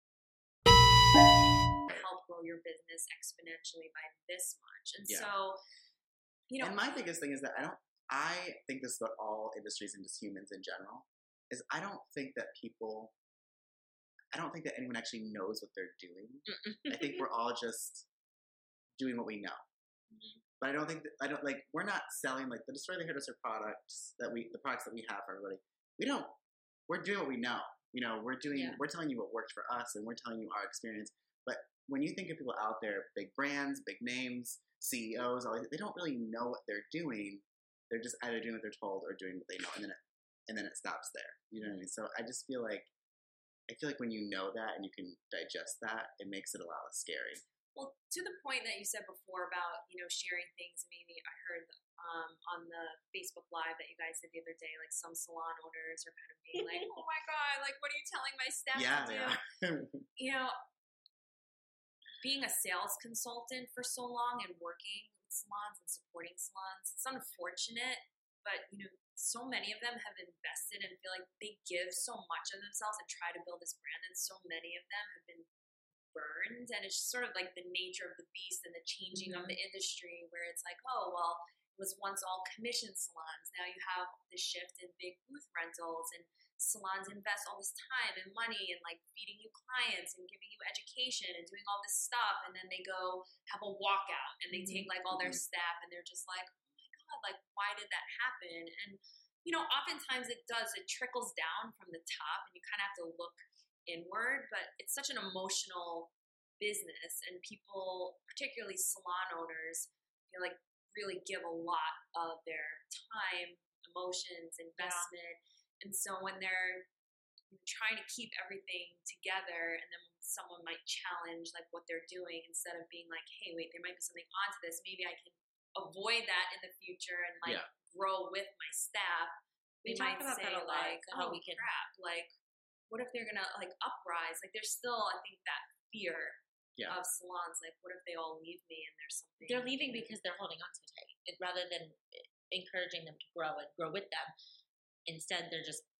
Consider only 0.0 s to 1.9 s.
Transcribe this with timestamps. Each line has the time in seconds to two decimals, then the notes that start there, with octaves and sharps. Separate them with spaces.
0.66 E1 A#1 A#4 B5
1.14 D4 D#5 F5